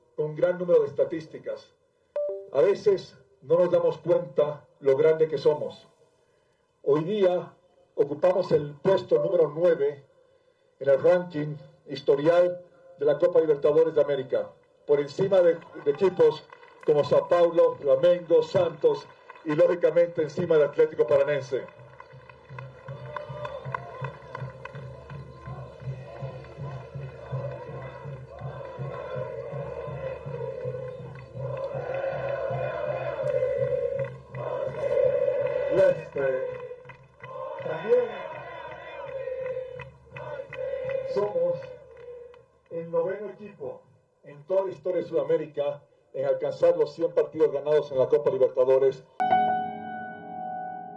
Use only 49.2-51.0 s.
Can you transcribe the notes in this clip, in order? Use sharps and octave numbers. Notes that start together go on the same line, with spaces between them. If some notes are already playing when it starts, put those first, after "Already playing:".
Already playing: F#5 G5
F#5
F#5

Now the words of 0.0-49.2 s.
con un gran número de estadísticas. A veces no nos damos cuenta lo grande que somos. Hoy día ocupamos el puesto número 9 en el ranking historial de la Copa Libertadores de América, por encima de, equipos como Sao Paulo, Flamengo, Santos y lógicamente encima del Atlético Paranense. Sudamérica en alcanzar los 100 partidos ganados en la Copa Libertadores